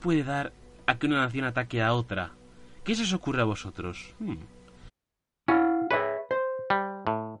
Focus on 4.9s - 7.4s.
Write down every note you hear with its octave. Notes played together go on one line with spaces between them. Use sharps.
C#4 E4 F5 F#5
G#4 B4 C#5 E5
C5
G3
A2